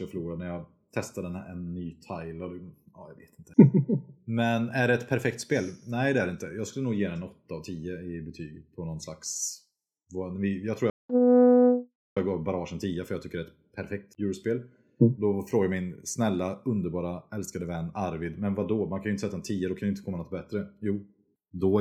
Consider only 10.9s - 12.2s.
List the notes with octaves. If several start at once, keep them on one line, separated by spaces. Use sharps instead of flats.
B3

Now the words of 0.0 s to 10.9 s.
jag förlorade när jag testade en, en ny tile. Och, ja, jag vet inte. Men är det ett perfekt spel? Nej det är det inte. Jag skulle nog ge den 8 av 10 i betyg på någon slags... Jag tror